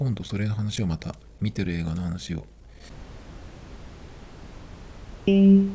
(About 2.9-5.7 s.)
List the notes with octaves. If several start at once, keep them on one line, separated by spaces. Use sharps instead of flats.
G3